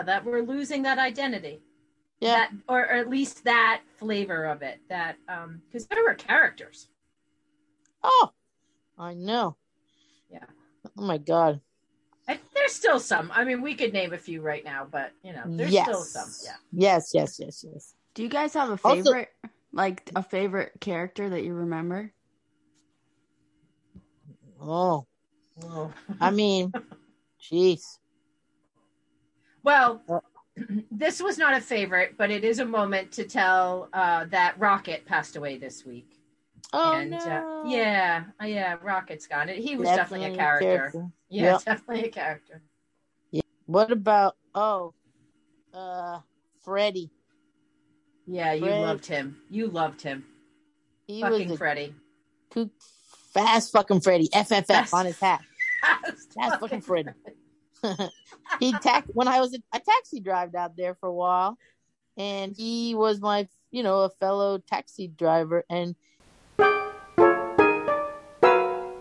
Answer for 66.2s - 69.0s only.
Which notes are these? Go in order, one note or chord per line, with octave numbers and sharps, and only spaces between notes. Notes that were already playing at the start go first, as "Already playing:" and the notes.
G#4 G5 D6
F4 A4 C#5
D#4 G#4 A#4 G#5
D5
F#4 A#4 B4 F5 G#5 E6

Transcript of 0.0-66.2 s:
that we're losing that identity. Yeah, that, or, or at least that flavor of it. That um, because there were characters. Oh, I know. Yeah. Oh my god. I, there's still some. I mean, we could name a few right now, but you know, there's yes. still some. Yeah. Yes, yes, yes, yes. Do you guys have a Also- favorite, like a favorite character that you remember? Oh, Oh. I mean, jeez. Well, this was not a favorite, but it is a moment to tell uh, that Rocket passed away this week. Oh and no. uh, yeah, uh, yeah, Rocket's gone. He was definitely, a character. Yeah, Yep. definitely a character. Yeah. What about oh, uh, Freddie? Yeah, you loved him. You loved him. He Fucking was a Freddie. kook, fast fucking Freddie. FFF Fast. on his hat. Fast fucking Freddie. he tax when I was a, taxi drived out there for a while, and he was my you know a fellow taxi driver, and